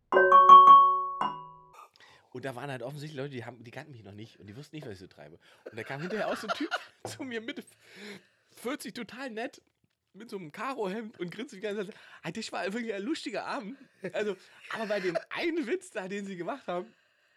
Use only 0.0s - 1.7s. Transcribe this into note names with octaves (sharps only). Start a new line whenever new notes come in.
F#4 C#5 B5
C#6
C#6
C#6
B5